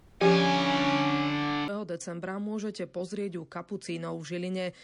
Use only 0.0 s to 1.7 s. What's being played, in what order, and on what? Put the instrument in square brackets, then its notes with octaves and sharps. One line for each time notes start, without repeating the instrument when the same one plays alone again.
[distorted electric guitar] D3 G#5 [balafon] F3 [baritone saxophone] C#4 [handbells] G4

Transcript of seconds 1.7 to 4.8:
decembra môžete pozrieť u Kapucínov v Žiline,